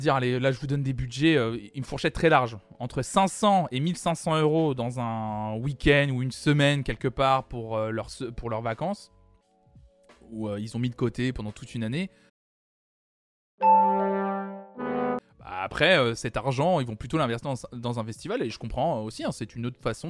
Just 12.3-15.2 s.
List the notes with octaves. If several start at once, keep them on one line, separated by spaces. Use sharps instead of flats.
G3 C5 A5
D#5
D#2 G#3 B3